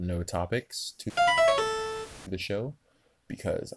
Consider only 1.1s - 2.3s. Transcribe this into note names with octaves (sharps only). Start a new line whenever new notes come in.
F5
B5
E5
C#5
A4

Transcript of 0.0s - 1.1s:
no topics to